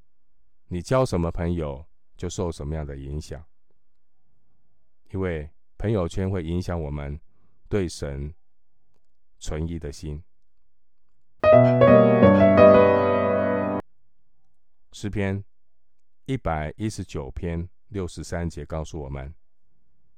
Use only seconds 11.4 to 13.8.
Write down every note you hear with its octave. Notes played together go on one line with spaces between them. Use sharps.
D#5
B2 E5
C#5
G3 A#3 D#5
G2 C#5
E5
G3 B3 D#5
B4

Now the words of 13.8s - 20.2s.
诗篇一百一十九篇六十三节告诉我们。